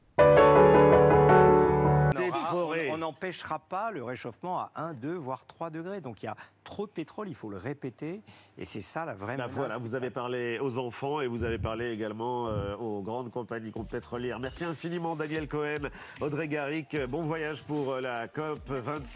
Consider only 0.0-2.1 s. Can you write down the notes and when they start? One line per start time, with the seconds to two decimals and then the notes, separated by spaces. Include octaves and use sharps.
0.18 D2 B4 D5
0.37 D2 A4 C#5
0.55 F#3 G#4 B4
0.74 D3 G#4 B4
0.92 D2 B4 D5
1.10 D2 G#4 B4
1.29 F#3 F#4 A4
1.48 D3
1.66 D2
1.85 D2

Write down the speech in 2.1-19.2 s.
de aura- forer. on- on n'empêchera pas le réchauffement à 1, 2, voire 3 degrés. Donc il y a trop de pétrole, il faut le répéter. Et c'est ça la vraie Bah, menace. voilà, vous avez parlé aux enfants et vous avez parlé également euh, aux grandes compagnies pétrolières. Merci infiniment Daniel Cohen, Audrey Garrick. Bon voyage pour euh, la COP 26